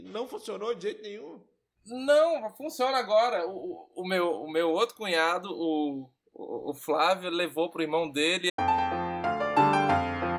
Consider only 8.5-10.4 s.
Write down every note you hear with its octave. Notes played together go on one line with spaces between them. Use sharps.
F2 G5
A5
G5
F3
D2 F5
D5
D3 G3 A5
G5
F2 F5
F3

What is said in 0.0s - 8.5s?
Não funcionou de jeito nenhum. Não, funciona agora. O, o, meu, o meu outro cunhado, o, o, Flávio, levou pro irmão dele e